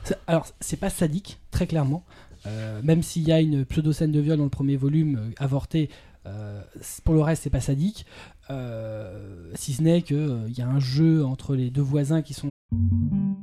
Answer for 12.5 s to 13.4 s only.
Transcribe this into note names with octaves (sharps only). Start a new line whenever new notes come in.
F#2 A#3
A#3
D3
G3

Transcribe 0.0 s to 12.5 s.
Alors, c'est pas sadique, très clairement. Euh, même s'il y a une pseudo-scène de viol dans le premier volume, avorté, euh, pour le reste, c'est pas sadique. Euh, si ce n'est qu'il y a un jeu entre les deux voisins qui sont